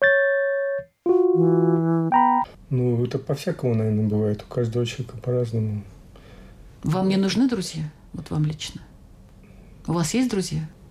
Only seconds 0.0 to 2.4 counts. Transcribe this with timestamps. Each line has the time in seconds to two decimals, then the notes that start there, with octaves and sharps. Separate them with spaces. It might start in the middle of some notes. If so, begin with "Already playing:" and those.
0.02 C#5 G6 A6
1.06 F4 F#4
1.35 E3
2.12 B3 G5 A#5 B5